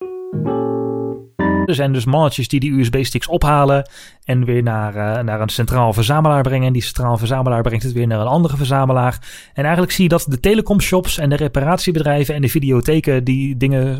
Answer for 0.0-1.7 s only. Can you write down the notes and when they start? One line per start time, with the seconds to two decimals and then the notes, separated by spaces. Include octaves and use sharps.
0.01 F#4
0.33 A#2 D#3 G#3
0.45 A#2 C#4 G4 A4
1.39 F2 G3 D#4 A#5 B5 A6